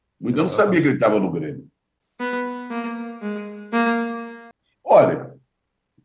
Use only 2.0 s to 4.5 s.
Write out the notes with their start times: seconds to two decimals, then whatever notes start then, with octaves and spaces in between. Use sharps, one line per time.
2.20 B3
2.70 A#3
3.22 G#3
3.72 A#3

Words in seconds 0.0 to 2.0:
Eu não sabia que ele estava no Grêmio.